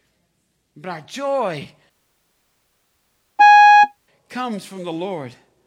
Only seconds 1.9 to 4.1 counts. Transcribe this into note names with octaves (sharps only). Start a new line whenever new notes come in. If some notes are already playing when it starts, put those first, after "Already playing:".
G#5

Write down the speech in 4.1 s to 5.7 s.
comes from the Lord